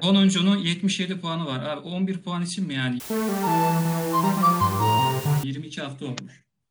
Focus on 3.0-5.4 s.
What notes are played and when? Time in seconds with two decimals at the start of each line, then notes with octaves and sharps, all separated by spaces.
3.10 A3
3.28 G3
3.43 A#5
3.47 E3 A5
3.85 E3
4.13 C6
4.23 G3 A#5
4.37 G3
4.42 F3 D6
4.60 G2 C6
4.80 A2 A#5
4.99 C3
5.25 D3